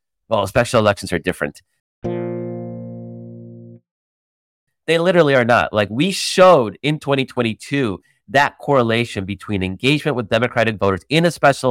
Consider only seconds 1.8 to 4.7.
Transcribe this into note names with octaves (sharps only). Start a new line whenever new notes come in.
A#2 F3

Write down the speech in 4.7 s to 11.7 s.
They literally are not. Like we showed in 2022 that correlation between engagement with Democratic voters in a special